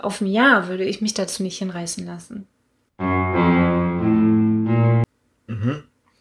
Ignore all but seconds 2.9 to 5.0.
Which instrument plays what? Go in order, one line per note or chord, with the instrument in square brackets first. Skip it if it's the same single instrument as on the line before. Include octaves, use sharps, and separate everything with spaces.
[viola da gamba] F#2
F2
A2
A#2